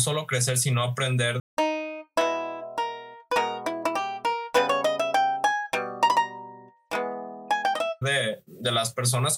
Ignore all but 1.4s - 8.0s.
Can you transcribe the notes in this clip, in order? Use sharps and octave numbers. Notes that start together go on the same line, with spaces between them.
D#4
B2 G#3 B3 E4
A#4
B4
B2 G#3 B3 A#4
E4
E4
G4
A#4
C#3 G3 B3 B4
C#5
D#5
E5
G5
G#5
B2 G3
A#5
B5
A#5
E3 G#3 B3
G#5
G5
D#5
E5